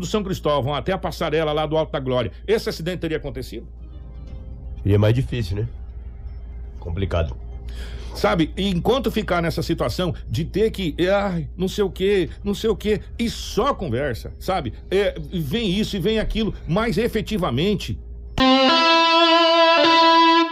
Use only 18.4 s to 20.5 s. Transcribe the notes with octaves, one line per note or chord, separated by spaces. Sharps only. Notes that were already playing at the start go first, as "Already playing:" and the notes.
Already playing: C4
E4
D4
E4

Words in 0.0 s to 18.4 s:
São Cristóvão até a passarela lá do Alto da Glória, esse acidente teria acontecido? Seria mais difícil, né? Complicado. Sabe? Enquanto ficar nessa situação de ter que, ai, não sei o que, não sei o que, e só conversa, sabe? É, vem isso e vem aquilo, mas efetivamente